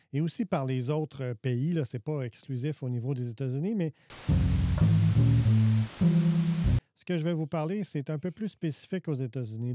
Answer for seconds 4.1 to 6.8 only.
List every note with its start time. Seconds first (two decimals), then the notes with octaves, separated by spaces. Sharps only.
4.29 G1 C2 F2 D3
4.81 G#2 D#3 E3
5.15 D2 A#2 D#3 C#4
5.45 A2 A3
6.01 E3 F3 G3
6.64 A#1 F#2 B2